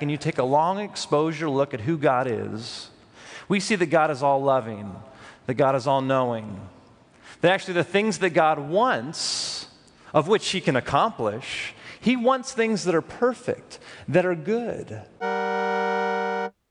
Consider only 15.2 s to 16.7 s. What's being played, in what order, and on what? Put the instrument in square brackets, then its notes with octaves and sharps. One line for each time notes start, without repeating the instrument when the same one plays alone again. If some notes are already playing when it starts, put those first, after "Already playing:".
[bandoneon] G3 A#4 F#5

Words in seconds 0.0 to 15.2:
and you take a long exposure look at who God is, we see that God is all loving, that God is all knowing, that actually the things that God wants, of which he can accomplish, he wants things that are perfect, that are good,